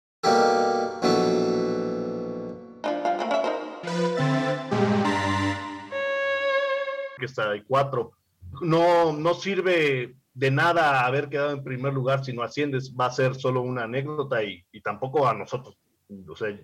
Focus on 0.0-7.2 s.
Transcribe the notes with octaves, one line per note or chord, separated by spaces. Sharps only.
B2 G3 A#3 D#4 G4 A4
A#1 B2 E3 F#3 B3 A4
F3 D4 D#4
F3 G3 F5
A3 A#3 C4
C#4 E5
D#4 A#4 C5
F3 B4
D3 C4 E5 A6
G2 A#2 G#3 G4
G2 D4 A#5 C6 A6 B6
C#5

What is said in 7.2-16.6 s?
que está hay cuatro, no, no sirve de nada haber quedado en primer lugar si no asciendes, va a ser solo una anécdota y, y tampoco a nosotros. O sea,